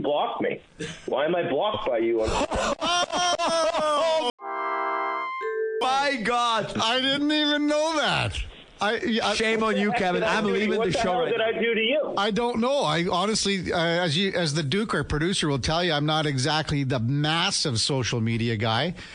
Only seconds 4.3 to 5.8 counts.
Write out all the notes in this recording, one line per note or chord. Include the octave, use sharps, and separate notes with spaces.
A#3 E4 G4 C6
G4 A4